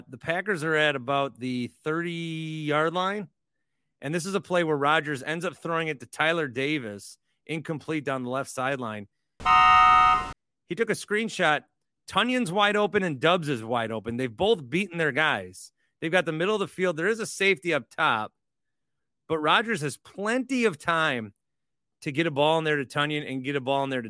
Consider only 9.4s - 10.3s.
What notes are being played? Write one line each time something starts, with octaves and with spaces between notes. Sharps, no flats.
F#5 A#5 C6 D#6 E6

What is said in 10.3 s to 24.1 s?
He took a screenshot. Tonyan's wide open and Doubs is wide open. They've both beaten their guys. They've got the middle of the field. There is a safety up top, but Rodgers has plenty of time to get a ball in there to Tonyan and get a ball in there to